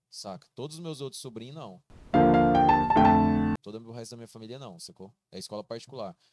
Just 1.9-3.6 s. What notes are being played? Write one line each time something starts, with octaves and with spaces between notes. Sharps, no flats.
D#2 D3 F3 A#3 F5
F5
G5
A5
A5
F2 D3 A3 G5
A5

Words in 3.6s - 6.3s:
Todo o resto da minha família, não, sacou? É escola particular.